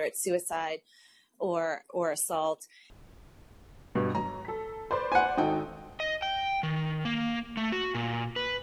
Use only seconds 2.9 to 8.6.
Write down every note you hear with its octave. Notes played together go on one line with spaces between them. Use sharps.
G2 B2
F#3 A#5
A4 B6
B4 C5 D5 C6
F#5 G#5
G#1 D#4 A4 G5
D#5
G5
D#3
A#3
A3
F#4
A#2
B4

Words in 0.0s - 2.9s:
it's suicide or or assault,